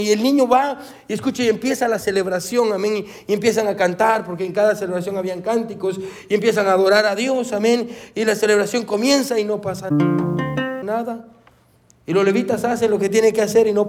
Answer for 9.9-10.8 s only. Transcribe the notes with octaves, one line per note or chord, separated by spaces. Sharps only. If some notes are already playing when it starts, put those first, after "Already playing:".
Already playing: D3
F3
D2
C4
C4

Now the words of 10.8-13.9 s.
nada. Y los levitas hacen lo que tienen que hacer y no